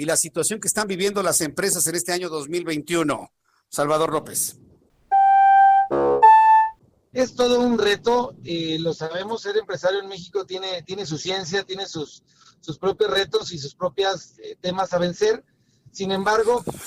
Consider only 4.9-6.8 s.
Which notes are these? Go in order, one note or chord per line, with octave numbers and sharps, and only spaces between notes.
G5
C#2
A5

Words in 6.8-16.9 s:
Es todo un reto, eh, lo sabemos, ser empresario en México tiene, tiene su ciencia, tiene sus, sus propios retos y sus propios eh, temas a vencer. Sin embargo,